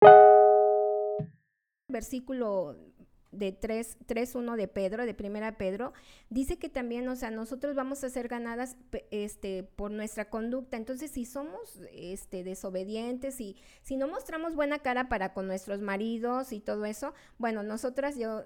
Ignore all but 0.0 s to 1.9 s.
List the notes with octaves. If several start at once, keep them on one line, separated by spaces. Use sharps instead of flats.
G#4 D#5 F#5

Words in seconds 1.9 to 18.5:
versículo de 3.1 de Pedro, de primera Pedro, dice que también, o sea, nosotros vamos a ser ganadas este, por nuestra conducta. Entonces, si somos este, desobedientes y si no mostramos buena cara para con nuestros maridos y todo eso, bueno, nosotras, yo,